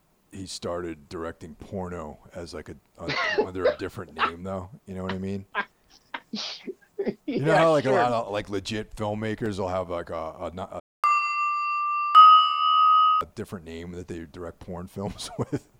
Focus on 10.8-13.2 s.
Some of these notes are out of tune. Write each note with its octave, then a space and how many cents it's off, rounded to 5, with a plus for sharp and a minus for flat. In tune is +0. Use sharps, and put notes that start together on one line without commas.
D6 +10
D#6 +20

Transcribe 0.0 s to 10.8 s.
he started directing porno as like a under a different name though. You know what I mean? You know how like a lot of like legit filmmakers will have like a, a,